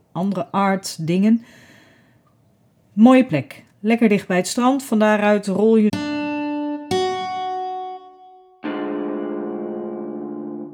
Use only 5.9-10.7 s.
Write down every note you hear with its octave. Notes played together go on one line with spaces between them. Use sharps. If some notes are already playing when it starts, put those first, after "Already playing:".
D4
F#4
D2 D3 F3 G#3